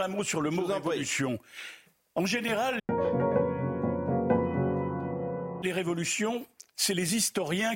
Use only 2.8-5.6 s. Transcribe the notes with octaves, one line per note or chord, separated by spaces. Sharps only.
F2 A#4
C#5
B4
C#3 F#3 A#3
A#4 C#5
C#5
F2 B4
C#3 F#3 A#3
F2
C#3 F#3 A#3
F2 B4
C#3 F#3